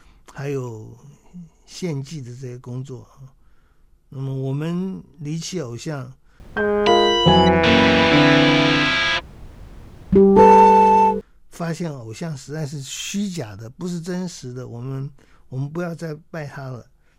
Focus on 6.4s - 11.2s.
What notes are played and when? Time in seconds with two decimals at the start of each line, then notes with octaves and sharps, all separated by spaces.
6.57 G#3 G6
6.87 F4 A#4 F5 B5
7.26 F2 E3 F#3 G#5
7.64 F#2 B2 G3 A#3
8.12 D3 F3 C4 E4
10.13 G3 G4
10.36 A4 B4 A5